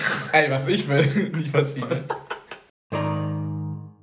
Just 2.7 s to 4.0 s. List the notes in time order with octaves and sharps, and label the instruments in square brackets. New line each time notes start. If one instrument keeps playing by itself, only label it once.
[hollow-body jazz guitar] G#2 D#3 D5 A#5